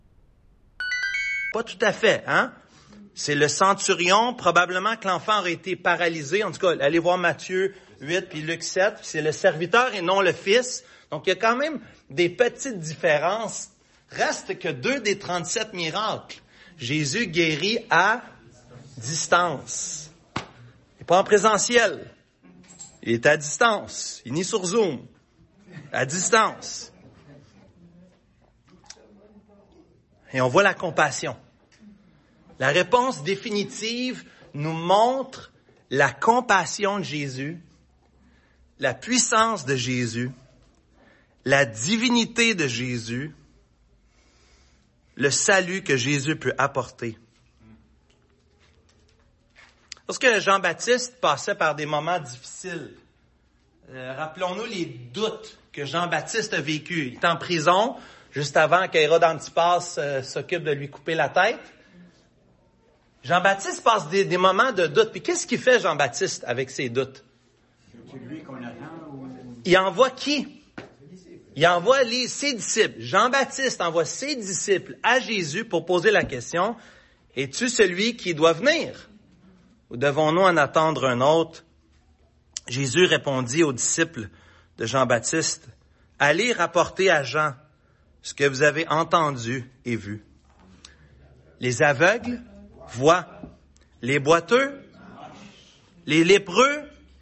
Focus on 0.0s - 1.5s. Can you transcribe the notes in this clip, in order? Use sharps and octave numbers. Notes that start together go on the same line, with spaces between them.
F#6
B6
G6
C#7